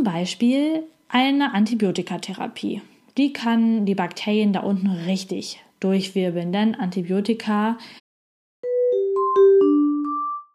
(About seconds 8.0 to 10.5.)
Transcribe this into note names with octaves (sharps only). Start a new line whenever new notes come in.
B4
G4
C6
G4
D4
D6